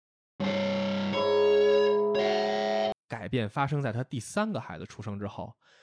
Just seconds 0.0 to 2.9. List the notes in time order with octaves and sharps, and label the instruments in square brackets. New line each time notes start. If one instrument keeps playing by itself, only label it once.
[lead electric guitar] G2 C5 [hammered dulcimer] C#5 A5
[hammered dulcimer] G#2 E4 A#5 [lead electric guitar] C#5
[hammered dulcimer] F#4 [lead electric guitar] C#5 E5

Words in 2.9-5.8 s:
改变发生在他第三个孩子出生之后。